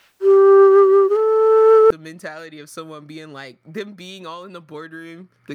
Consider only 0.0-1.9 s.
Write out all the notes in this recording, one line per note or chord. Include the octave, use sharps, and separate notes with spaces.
G4
G#4
A4